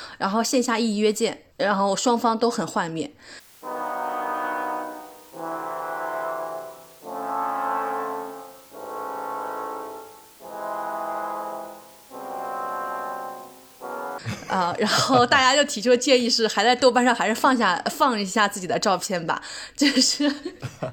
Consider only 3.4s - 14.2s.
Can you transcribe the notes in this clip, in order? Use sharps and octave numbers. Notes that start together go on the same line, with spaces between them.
G2 D#3 F#3 B3 D#4
D2 C3 E3
F2 D3 F3 A3 C#4
A1 G#2 E3 A3 C#4
F2 C3 E3 G#3
C#2 B2 G3 C4
E2 B2 F#3 A#3 C#4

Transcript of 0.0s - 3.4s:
然后线下一约见，然后双方都很幻灭，